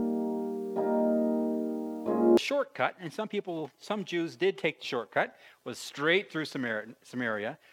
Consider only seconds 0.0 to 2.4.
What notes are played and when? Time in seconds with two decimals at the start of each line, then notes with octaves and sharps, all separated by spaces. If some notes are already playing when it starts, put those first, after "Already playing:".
Already playing: G3 A#3 D#4
0.76 G3 A#3 D#4
2.06 A#2 G#3 C#4 F4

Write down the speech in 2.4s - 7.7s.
shortcut, and some people, some Jews did take the shortcut, was straight through Samaria.